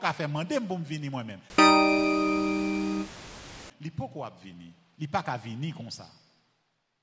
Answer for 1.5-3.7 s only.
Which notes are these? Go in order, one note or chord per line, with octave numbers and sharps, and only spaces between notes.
G3 D#4 D#6 D7